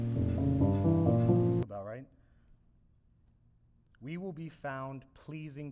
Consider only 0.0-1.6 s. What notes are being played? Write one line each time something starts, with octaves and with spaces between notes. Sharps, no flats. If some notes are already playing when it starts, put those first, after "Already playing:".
Already playing: A#2
F1
C#3
G2
E3
A#2
F3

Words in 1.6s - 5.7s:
about, right? We will be found pleasing